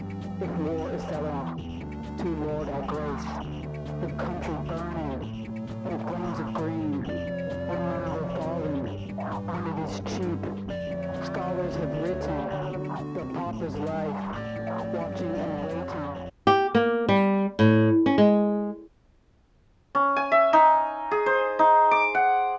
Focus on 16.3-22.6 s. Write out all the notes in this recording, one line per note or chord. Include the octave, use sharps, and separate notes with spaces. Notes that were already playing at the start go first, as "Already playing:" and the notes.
G4
A#3
G3
A2
C#4
G#3
C#4
G#5
E5
D#4
G#4
C5
D#4
D6
F#5